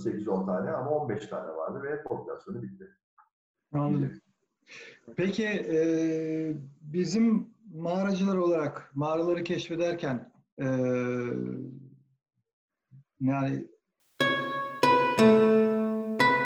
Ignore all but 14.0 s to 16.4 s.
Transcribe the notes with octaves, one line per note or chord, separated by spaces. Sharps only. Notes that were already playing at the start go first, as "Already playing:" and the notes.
C#5
B4
A3
B4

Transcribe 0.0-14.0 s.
8-10 tane ama 15 tane vardı ve popülasyonu bitti. Anladım. Peki e, bizim mağaracılar olarak mağaraları keşfederken e, yani